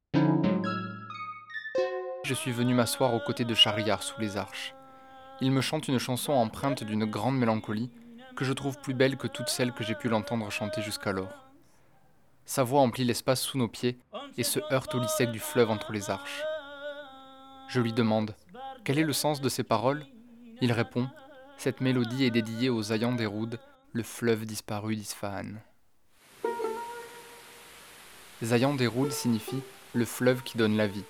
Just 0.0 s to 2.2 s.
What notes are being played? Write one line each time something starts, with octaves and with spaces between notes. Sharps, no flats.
D3 F3 C#4 D#4 E4
A2 F#3 G#3
E6 F6 G#6
D#6 C#7
A6 A#6
F#4 C5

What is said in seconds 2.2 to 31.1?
je suis venu m'asseoir aux côtés de Shahriar sous les arches. Il me chante une chanson empreinte d'une grande mélancolie que je trouve plus belle que toutes celles que j'ai pu l'entendre chanter jusqu'alors. Sa voix emplit l'espace sous nos pieds et se heurte au lit du fleuve entre les arches. Je lui demande Quel est le sens de ces paroles? Il répond Cette mélodie est dédiée aux Ayan d'Eroud, le fleuve disparu d'Isfahan. Zayan d'Eroud signifie le fleuve qui donne la vie